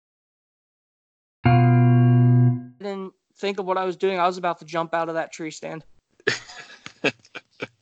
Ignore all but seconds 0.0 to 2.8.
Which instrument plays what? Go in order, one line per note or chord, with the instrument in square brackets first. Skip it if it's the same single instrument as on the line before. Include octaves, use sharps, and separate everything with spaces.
[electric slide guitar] B2 F4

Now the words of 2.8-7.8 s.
didn't think of what I was doing, I was about to jump out of that tree stand. man,